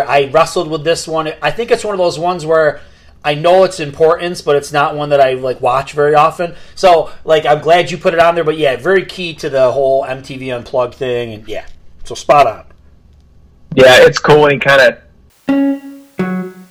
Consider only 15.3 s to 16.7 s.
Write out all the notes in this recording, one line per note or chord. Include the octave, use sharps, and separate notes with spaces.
C#4
F#3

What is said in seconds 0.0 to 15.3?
I wrestled with this one. I think it's one of those ones where I know its importance, but it's not one that I like watch very often. So, like, I'm glad you put it on there. But yeah, very key to the whole MTV Unplugged thing, and yeah, so spot on. Yeah, it's cool when he kind of